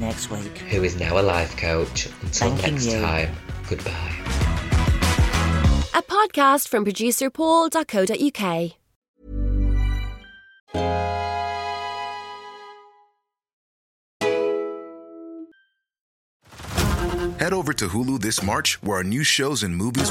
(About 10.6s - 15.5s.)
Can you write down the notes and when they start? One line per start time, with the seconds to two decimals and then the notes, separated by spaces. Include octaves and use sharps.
10.74 F2 G#3 G#4 C5 F5 B5 C6
14.21 E4 G#4 B4